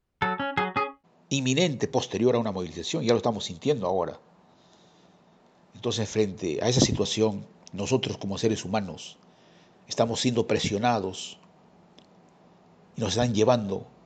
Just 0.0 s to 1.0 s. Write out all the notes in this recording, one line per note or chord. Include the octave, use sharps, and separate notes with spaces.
F#3 A4
C#4
F#3 G#4
C#4 G#4